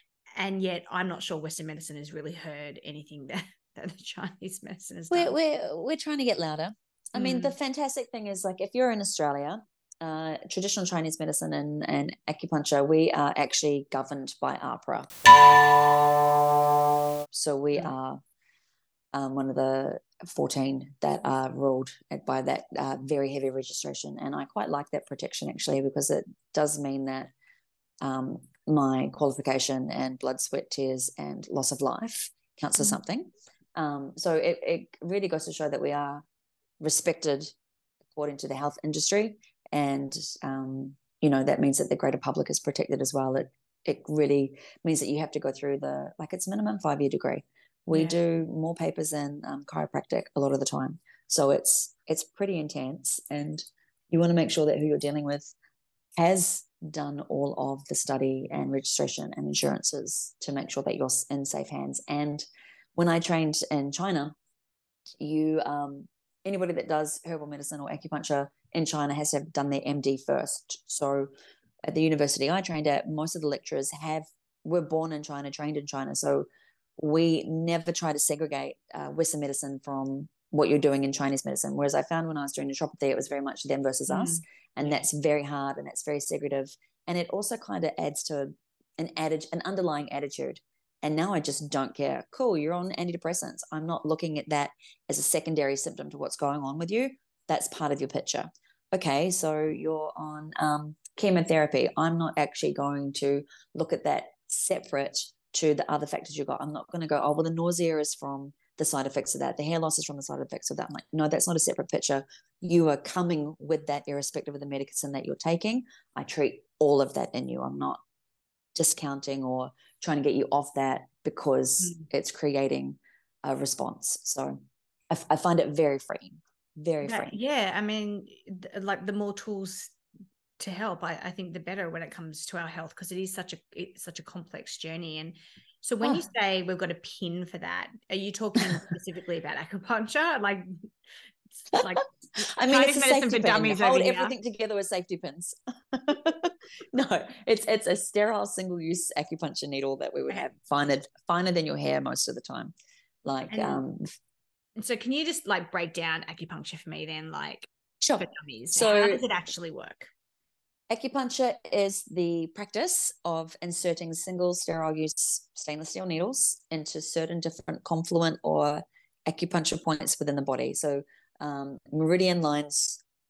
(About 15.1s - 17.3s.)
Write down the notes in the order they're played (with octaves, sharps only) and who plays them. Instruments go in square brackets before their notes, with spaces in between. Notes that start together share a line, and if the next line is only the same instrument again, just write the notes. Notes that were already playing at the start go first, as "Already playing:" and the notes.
[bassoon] D3 [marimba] B5 A6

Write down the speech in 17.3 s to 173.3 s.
So we mm. are um, one of the 14 that are ruled by that uh, very heavy registration. And I quite like that protection actually because it does mean that um, my qualification and blood, sweat, tears, and loss of life counts mm-hmm. as something. Um, so it, it really goes to show that we are respected according to the health industry. And, um, you know, that means that the greater public is protected as well. It, it really means that you have to go through the, like it's minimum five year degree we yeah. do more papers than um, chiropractic a lot of the time so it's it's pretty intense and you want to make sure that who you're dealing with has done all of the study and registration and insurances to make sure that you're in safe hands and when i trained in china you um, anybody that does herbal medicine or acupuncture in china has to have done their md first so at the university i trained at most of the lecturers have were born in china trained in china so we never try to segregate uh, Western medicine from what you're doing in Chinese medicine. Whereas I found when I was doing naturopathy, it was very much them versus mm. us, and that's very hard and that's very segregative. And it also kind of adds to an adage, an underlying attitude. And now I just don't care. Cool, you're on antidepressants. I'm not looking at that as a secondary symptom to what's going on with you. That's part of your picture. Okay, so you're on um, chemotherapy. I'm not actually going to look at that separate to the other factors you've got. I'm not going to go, oh, well, the nausea is from the side effects of that. The hair loss is from the side effects of that. I'm like, no, that's not a separate picture. You are coming with that irrespective of the medicine that you're taking. I treat all of that in you. I'm not discounting or trying to get you off that because mm. it's creating a response. So I, I, find it very freeing, very yeah, freeing. Yeah. I mean, like the more tools to help I, I, think the better when it comes to our health because it is such a it's such a complex journey and so when oh. you say we've got a pin for that are you talking specifically about acupuncture like like I mean, it's a safety pin. Hold everything together with safety pins. no, it's it's a sterile single-use acupuncture needle that we would have finer finer than your hair most of the time. Like, and, um, and so can you just like break down acupuncture for me then? Like, sure. For dummies, so how does it actually work? Acupuncture is the practice of inserting single sterile use stainless steel needles into certain different confluent or acupuncture points within the body. So, um, meridian lines